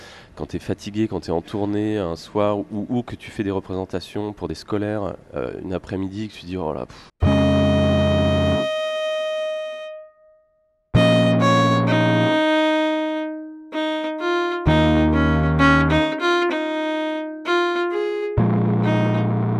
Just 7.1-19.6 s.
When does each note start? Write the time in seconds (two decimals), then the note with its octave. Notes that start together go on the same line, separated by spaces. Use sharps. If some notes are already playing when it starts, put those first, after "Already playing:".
7.23 F2 C#3 G#3 C#4 D#5
10.95 A#2 F3 A#3 C#4 D#5
11.41 C#5
11.88 D#4
13.73 D#4
14.20 F4
14.66 D#2 D#3 A#3 D#4
15.13 C#4
15.59 C#4
15.91 D#4
16.20 F4
16.51 D#4
17.45 F4
17.91 G#4
18.38 A#2 F3 G#3
18.84 D#4